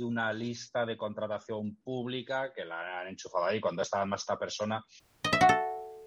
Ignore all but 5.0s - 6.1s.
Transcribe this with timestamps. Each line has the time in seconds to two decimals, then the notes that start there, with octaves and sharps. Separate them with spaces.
5.24 D#5
5.33 E5
5.41 F#4
5.49 A4